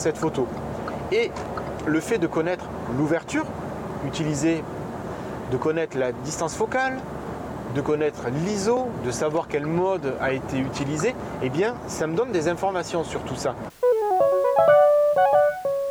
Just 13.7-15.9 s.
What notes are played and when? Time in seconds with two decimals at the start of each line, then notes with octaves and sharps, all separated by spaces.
13.83 B4
13.92 A4
14.02 G#4
14.11 F#4
14.20 E4 C#5
14.32 F#4
14.44 B4
14.56 E5 G#5
14.68 D5 F#5
15.16 C#5 F#5
15.25 G#5
15.33 D5 F#5
15.65 C#5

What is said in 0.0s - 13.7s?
cette photo. Et le fait de connaître l'ouverture utilisée, de connaître la distance focale, de connaître l'ISO, de savoir quel mode a été utilisé, eh bien, ça me donne des informations sur tout ça.